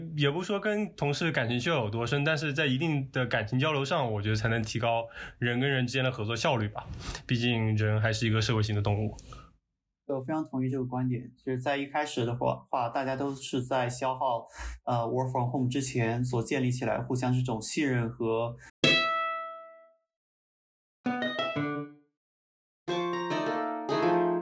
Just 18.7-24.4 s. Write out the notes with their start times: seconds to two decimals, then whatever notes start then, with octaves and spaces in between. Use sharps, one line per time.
18.84 E5
21.06 B3
21.22 D#5
21.39 E5
21.56 D3
22.88 F3 C5 C#6 D6
23.13 A#5
23.30 A3 D#4 D5 D#5
23.46 A#3 A4
23.89 E3 A3 D#4 G#4
24.02 F3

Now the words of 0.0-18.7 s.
也不说跟同事感情需要有多深，但是在一定的感情交流上，我觉得才能提高人跟人之间的合作效率吧。毕竟人还是一个社会性的动物。我非常同意这个观点。就是在一开始的话，话大家都是在消耗 呃 work from home 之前所建立起来互相这种信任和